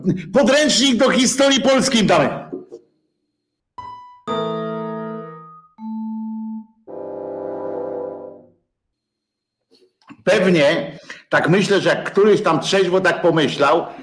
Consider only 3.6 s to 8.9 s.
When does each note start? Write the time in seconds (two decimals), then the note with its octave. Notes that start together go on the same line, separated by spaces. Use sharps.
3.78 B5
4.28 E3 A3 A#4 D#6
5.78 A3
6.88 G2 B2 E3 F3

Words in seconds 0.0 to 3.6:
podręcznik do historii polskiej damy.